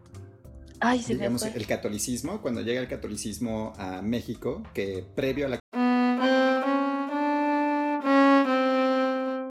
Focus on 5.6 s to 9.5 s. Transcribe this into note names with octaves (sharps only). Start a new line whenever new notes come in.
B3
C4
C#4
D4
C#4
C4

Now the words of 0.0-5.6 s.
Ay, se Digamos, el catolicismo, cuando llega el catolicismo a México, que previo a la